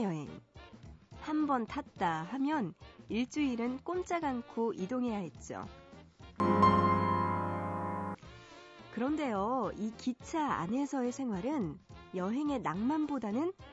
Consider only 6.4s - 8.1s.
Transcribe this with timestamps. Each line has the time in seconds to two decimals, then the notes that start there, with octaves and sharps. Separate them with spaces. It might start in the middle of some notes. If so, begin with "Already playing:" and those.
Already playing: G2 F3 G#3 C4 C6
6.62 C6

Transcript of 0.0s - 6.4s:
여행. 한번 탔다 하면 일주일은 꼼짝 않고 이동해야 했죠.